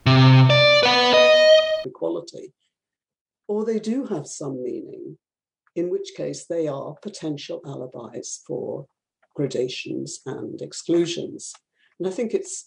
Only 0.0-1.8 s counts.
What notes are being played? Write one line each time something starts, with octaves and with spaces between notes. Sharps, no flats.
C3
D5
B4 F#5
D#5